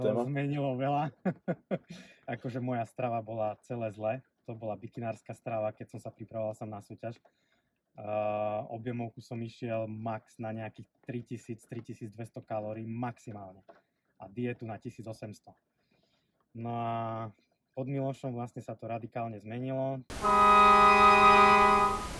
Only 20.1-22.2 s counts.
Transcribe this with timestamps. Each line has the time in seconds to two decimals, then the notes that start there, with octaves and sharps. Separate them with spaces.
20.23 G#3 G4 B5 D#6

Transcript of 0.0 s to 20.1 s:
téma? zmenilo veľa. akože moja strava bola celé zle. To bola bikinárska strava, keď som sa pripravoval som na súťaž Uh, objemovku som išiel max na nejakých 3000-3200 kalórií maximálne a dietu na 1800. No a pod Milošom vlastne sa to radikálne zmenilo,